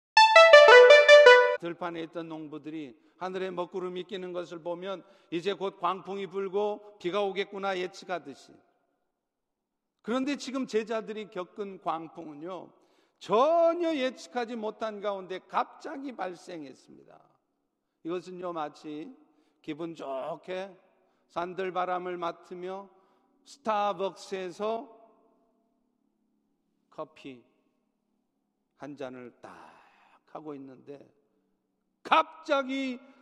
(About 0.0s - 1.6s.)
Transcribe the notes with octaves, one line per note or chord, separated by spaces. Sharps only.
A5
E5
D5
A4
B4
D5
D5
B4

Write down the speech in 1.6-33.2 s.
들판에 있던 농부들이 하늘에 먹구름이 끼는 것을 보면 이제 곧 광풍이 불고 비가 오겠구나 예측하듯이. 그런데 지금 제자들이 겪은 광풍은요, 전혀 예측하지 못한 가운데 갑자기 발생했습니다. 이것은요, 마치 기분 좋게 산들바람을 맡으며 스타벅스에서 커피 한 잔을 딱 하고 있는데 갑자기